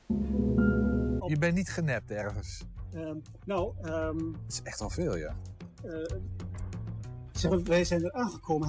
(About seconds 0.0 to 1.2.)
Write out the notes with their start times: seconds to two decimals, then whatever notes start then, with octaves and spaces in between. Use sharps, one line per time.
0.10 C#2
0.33 B2 G#3 B3
0.57 C#2 F6
0.81 B2 G#3 B3